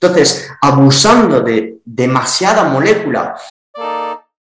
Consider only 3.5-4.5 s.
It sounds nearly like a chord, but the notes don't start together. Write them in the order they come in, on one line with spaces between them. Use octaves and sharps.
D5 A#3 A4 D#4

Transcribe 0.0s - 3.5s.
Entonces, abusando de demasiada molécula